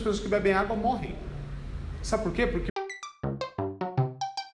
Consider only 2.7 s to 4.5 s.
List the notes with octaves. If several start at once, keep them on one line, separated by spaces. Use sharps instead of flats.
G4
B6
D6
C#2
C5
G2
F#3
C3
G5
G5